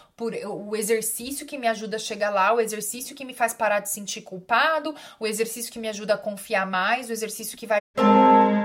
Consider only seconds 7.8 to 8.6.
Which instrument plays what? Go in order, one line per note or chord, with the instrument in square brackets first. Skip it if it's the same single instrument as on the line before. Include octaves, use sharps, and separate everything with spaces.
[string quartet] G#3 [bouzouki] C4 A#4 A5